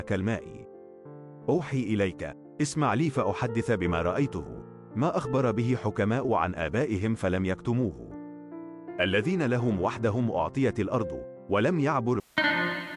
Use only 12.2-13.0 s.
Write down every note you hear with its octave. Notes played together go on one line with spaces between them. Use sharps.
D#4
D4
F3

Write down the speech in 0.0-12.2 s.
كالماء. أوحي إليك. اسمع لي فأحدث بما رأيته. ما أخبر به حكماء عن آبائهم فلم يكتموه. الذين لهم وحدهم أعطيت الأرض ولم يعبر